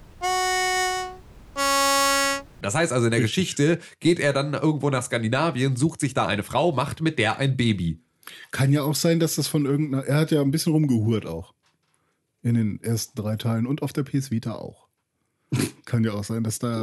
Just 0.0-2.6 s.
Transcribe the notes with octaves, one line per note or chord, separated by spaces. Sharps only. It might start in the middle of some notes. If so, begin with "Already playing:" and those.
F#4
C#4